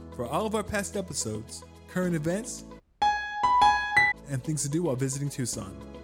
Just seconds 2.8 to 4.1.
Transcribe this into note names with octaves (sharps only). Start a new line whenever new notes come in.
G#5
B5
G#5
B6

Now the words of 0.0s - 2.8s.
for all of our past episodes, current events,